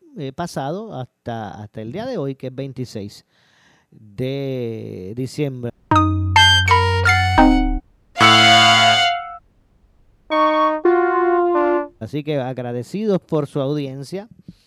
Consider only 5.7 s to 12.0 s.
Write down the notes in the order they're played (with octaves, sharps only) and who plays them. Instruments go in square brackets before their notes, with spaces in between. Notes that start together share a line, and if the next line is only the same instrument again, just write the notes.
[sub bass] F#2 [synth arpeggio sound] D#4 D#6
[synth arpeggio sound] A5 C7 [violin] G6
[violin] A#4 [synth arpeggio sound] B5 C#7
[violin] F#5 [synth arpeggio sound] F6 A6 C7
[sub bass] D1 [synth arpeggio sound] C4 D#4
[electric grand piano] A2 E6 C#7 [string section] F5 [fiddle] F#5
[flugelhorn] D#4 [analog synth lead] C#6
[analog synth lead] F4 [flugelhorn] F#4
[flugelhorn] D4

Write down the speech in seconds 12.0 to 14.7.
Así que agradecidos por su audiencia.